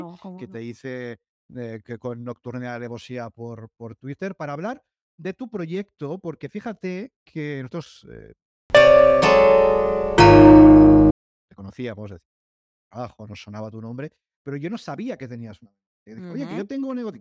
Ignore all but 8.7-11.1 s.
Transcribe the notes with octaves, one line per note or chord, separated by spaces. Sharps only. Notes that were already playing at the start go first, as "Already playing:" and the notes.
C3 C#5 D5
F#3 G#3 A4
G#1 A#3 F4 C#5 A#5